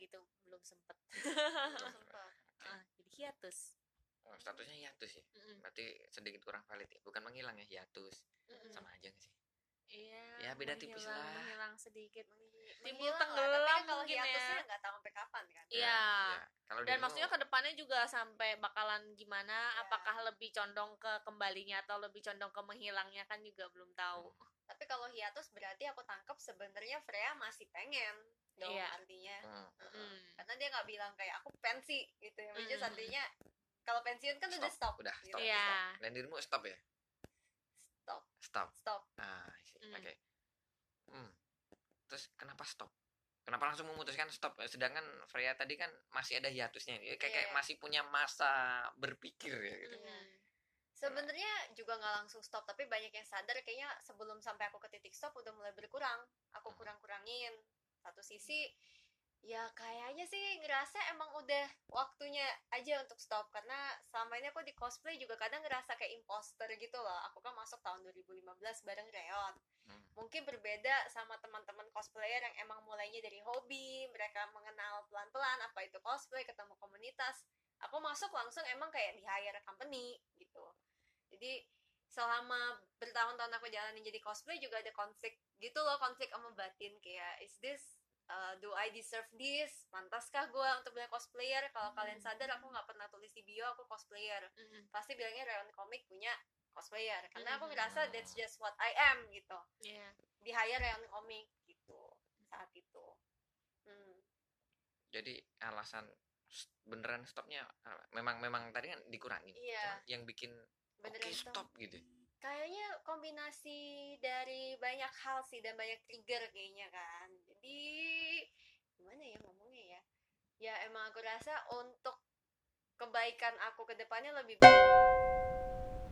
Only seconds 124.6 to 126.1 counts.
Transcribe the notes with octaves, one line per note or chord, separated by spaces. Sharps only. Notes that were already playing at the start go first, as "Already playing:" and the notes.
C5 F#5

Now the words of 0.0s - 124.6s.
gitu belum sempet Belum sempet. Ah, jadi hiatus Oh, statusnya hiatus ya. Mm-mm. Berarti sedikit kurang valid ya. Bukan menghilang ya hiatus. Mm-mm. Sama aja nggak sih? Iya Ya, beda tipis menghilang- lah. menghilang sedikit Timbul tenggelam tapi kan kalau mungkin hiatusnya ya. nggak tahu sampai kapan kan? Iya. Ya, Kalau dan maksudnya ke depannya juga sampai bakalan gimana Iya. apakah lebih condong ke kembalinya atau lebih condong ke menghilangnya kan juga belum tahu Tapi kalau hiatus berarti aku tangkap sebenarnya Freya masih pengen dong Iya. artinya. Hmm. Hmm. Karena dia nggak bilang kayak aku pensi gitu ya. Which is Mm. artinya kalau pensiun kan udah stop. Udah gitu. stop. Iya. Dan dirimu stop ya? Stop. Stop. Stop. Ah. Hmm. oke. Hmm. Terus kenapa stop? kenapa langsung memutuskan stop sedangkan Freya tadi kan masih ada hiatusnya Ya, kayak, kayak Iya. masih punya masa berpikir ya gitu Hmm. Sebenarnya juga nggak langsung stop, tapi banyak yang sadar kayaknya sebelum sampai aku ke titik stop udah mulai berkurang. Aku Hmm. kurang-kurangin. Satu sisi ya kayaknya sih ngerasa emang udah waktunya aja untuk stop karena selama ini aku di cosplay juga kadang ngerasa kayak imposter gitu loh. Aku kan masuk tahun 2015 bareng Reon. Hmm. Mungkin berbeda sama teman-teman cosplayer yang emang mulainya dari hobi, mereka mengenal pelan-pelan apa itu cosplay, ketemu komunitas. Aku masuk langsung emang kayak di hire company gitu jadi selama bertahun-tahun aku jalanin jadi cosplay juga ada konflik gitu loh konflik sama batin kayak is this uh, do I deserve this pantaskah gue untuk bilang cosplayer kalau kalian sadar aku nggak pernah tulis di bio aku cosplayer Mm-mm. pasti bilangnya Rayon Comic punya cosplayer karena aku Mhm. ngerasa that's just what I am gitu Iya. di hire Rayon Comic gitu saat itu hmm. jadi alasan beneran stopnya apa? memang memang tadi kan dikurangin Iya. Cuman yang bikin beneran stop gitu kayaknya kombinasi dari banyak hal sih dan banyak trigger kayaknya kan. Jadi gimana ya ngomongnya ya? Ya emang aku rasa untuk kebaikan aku ke depannya lebih